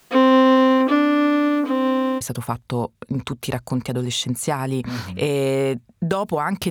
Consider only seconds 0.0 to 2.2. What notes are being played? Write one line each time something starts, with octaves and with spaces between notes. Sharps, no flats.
C4
D4
C4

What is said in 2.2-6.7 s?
è stato fatto in tutti i racconti adolescenziali. Mm-hmm. E dopo anche